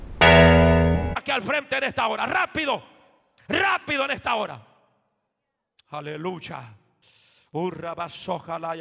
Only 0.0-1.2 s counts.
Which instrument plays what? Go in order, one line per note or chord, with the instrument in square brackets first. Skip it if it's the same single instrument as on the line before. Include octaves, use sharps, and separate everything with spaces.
[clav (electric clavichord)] E2 B3 A#4 C#5 E5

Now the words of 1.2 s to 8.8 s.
aquí al frente en esta hora. Rápido, rápido en esta hora. Aleluya.